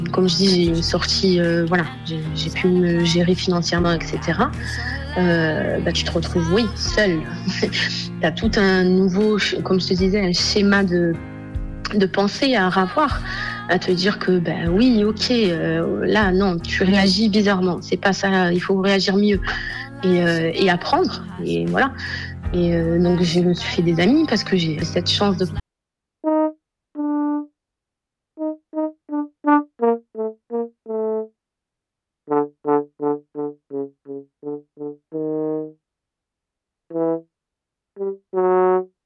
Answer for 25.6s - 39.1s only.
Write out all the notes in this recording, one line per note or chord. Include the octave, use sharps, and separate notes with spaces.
D#4
D4
D#4
D#4
D4
D4
A#3
A3
A#3
A3
D3
D3
D3
D3
C#3
C#3
D3
D3
D#3
E3
G3
F#3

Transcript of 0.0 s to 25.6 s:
comme je dis, j'ai une sortie, euh, voilà, j'ai pu me gérer financièrement, etc. Euh, bah, tu te retrouves, oui, seul. tu as tout un nouveau, comme je te disais, un schéma de, de pensée à revoir, à te dire que, ben oui, ok, là, non, tu réagis bizarrement, c'est pas ça, il faut réagir mieux et, euh, et apprendre. Et voilà. Et euh, donc je me suis fait des amis parce que j'ai cette chance de